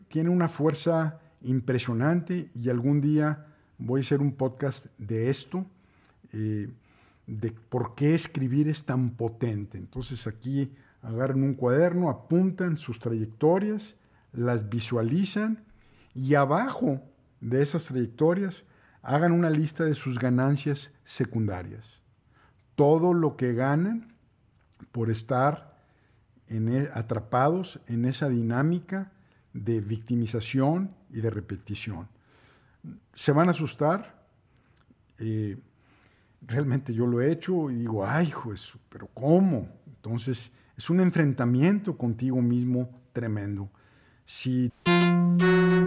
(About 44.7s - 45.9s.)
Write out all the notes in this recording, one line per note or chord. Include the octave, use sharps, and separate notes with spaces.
F3 F4
F#4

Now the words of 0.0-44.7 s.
tiene una fuerza impresionante y algún día voy a hacer un podcast de esto. Eh, de por qué escribir es tan potente. Entonces aquí agarran un cuaderno, apuntan sus trayectorias, las visualizan y abajo de esas trayectorias hagan una lista de sus ganancias secundarias. Todo lo que ganan por estar e, atrapados en esa dinámica de victimización y de repetición. Se van a asustar. Eh, realmente yo lo he hecho y digo, ay, juez, pero ¿cómo? Entonces, es un enfrentamiento contigo mismo tremendo. Si